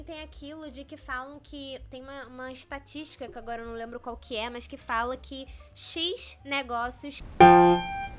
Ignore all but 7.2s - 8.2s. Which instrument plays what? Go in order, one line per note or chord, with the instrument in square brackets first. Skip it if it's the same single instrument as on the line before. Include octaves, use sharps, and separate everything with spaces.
[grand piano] F3 G5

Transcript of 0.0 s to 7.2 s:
tem aquilo de que falam que. Tem uma, uma estatística que agora eu não lembro qual que é, mas que fala que X negócios